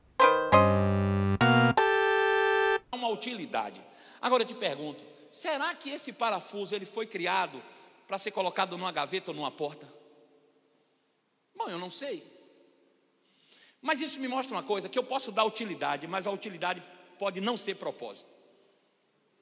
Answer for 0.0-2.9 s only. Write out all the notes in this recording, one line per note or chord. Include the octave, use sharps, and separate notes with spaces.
D#3 B4 C5
G2 C#4 C5 D#5
B2 A#3 F#4 F5
G4 A4 A5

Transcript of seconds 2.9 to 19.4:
uma utilidade. Agora eu te pergunto: será que esse parafuso ele foi criado para ser colocado numa gaveta ou numa porta? Bom, eu não sei. Mas isso me mostra uma coisa: que eu posso dar utilidade, mas a utilidade pode não ser propósito.